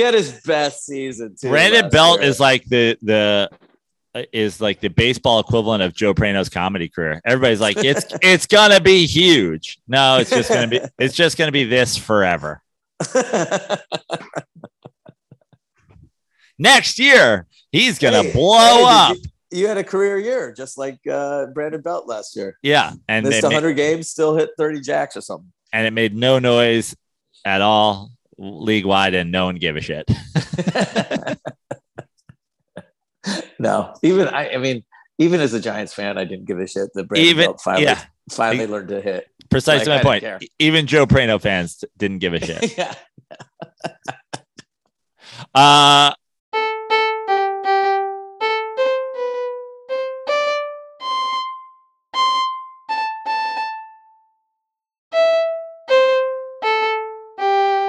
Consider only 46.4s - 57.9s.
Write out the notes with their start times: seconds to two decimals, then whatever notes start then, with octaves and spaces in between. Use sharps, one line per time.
46.54 A4
46.91 A4
47.28 G4
47.65 G4
48.41 A4
48.77 C5
49.16 B4
49.90 C5
50.28 D5
51.02 C6
52.15 C6
52.89 A5
53.27 A5
55.14 E5
55.89 C5
56.64 A4
57.39 G4